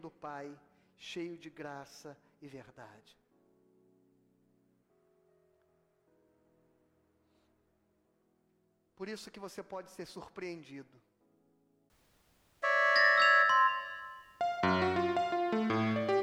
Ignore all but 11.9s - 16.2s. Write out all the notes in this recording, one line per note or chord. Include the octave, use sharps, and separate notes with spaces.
C#5 D5 E5
A6 A#6
E6 G#6 F7
C6
F5
F#2
F#4
F4
F5
F4
A3
A2
D5
G4